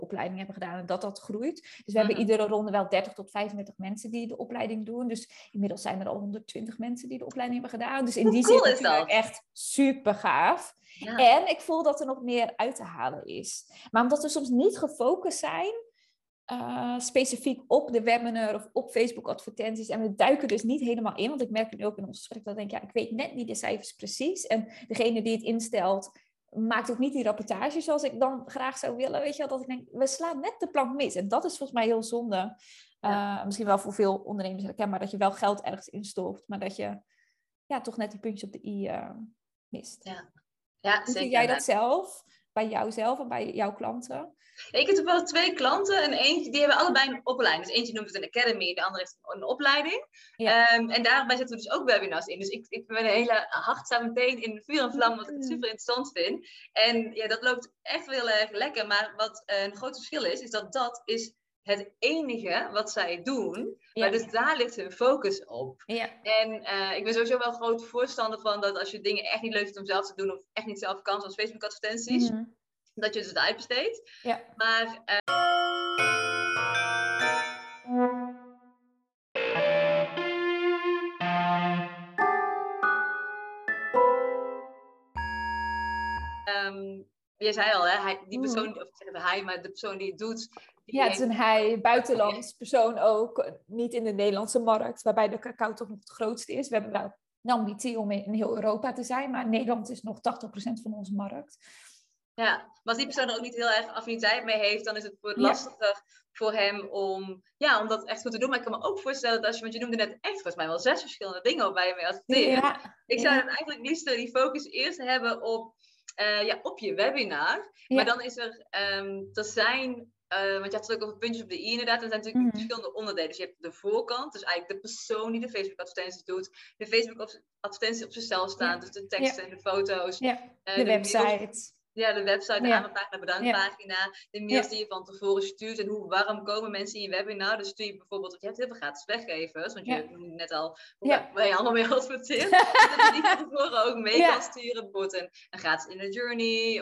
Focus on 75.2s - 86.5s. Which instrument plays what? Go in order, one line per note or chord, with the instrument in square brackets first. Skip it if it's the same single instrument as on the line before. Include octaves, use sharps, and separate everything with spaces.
[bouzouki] F4 C#5 F5 [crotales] E6 F6
[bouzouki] A2 C4 F4 [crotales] F#6 C#7 D#7
[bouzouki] A#2 E3 A#3
[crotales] G6 D7
[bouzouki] B3 D#4 A#4 [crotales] G6 A6 D7
[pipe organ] B3
[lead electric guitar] A#4 C5
E3 D5
F4
F3
[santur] G4 G#4 [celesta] F#5 A5 A6
[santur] G#5 [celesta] D6 D#6 F#6
[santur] E5 [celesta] A6
[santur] C4 E5 [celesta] B4 C5 B5
[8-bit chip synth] D2 A#5 G#6